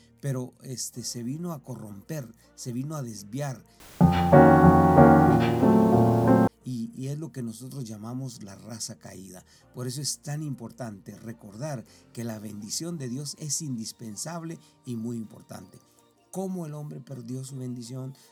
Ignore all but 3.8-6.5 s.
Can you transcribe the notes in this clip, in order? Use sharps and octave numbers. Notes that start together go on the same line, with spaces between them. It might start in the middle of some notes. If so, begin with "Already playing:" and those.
F2
D#3 A#3 C#4 F#4
F2
D#3 A#3 C#4 F#4
A#2
F#3 A3 C4
A#2
F#3 A3 C4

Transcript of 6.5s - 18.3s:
y, y, es lo que nosotros llamamos la raza caída. Por eso es tan importante recordar que la bendición de Dios es indispensable y muy importante. ¿Cómo el hombre perdió su bendición?